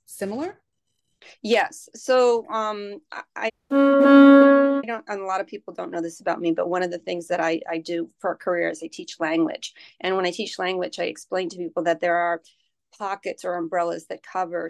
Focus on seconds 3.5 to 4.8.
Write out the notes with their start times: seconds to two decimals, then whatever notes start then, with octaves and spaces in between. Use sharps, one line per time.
3.72 C#4
4.01 C#4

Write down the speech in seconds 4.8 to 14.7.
don't, and a lot of people don't know this about me, but one of the things that I, I do for a career is I teach language. And when I teach language, I explain to people that there are pockets or umbrellas that cover